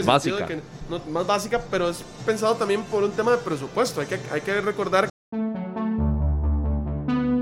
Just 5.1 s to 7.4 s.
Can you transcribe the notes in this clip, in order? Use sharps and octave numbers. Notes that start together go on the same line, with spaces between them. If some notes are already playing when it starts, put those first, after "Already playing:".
A3
F#3
A3
D2
D2
D2
D2
D2
B3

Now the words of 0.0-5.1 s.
Básica. sentido de que no, más básica, pero es pensado también por un tema de presupuesto. Hay que, hay que recordar